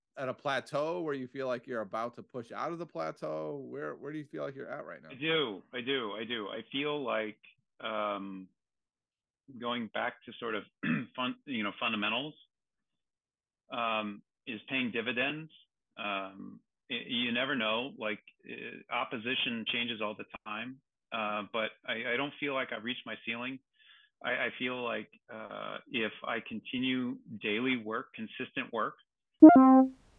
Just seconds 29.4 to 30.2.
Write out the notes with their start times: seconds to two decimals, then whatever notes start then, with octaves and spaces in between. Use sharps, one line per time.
29.42 D#4
29.49 F5
29.56 C4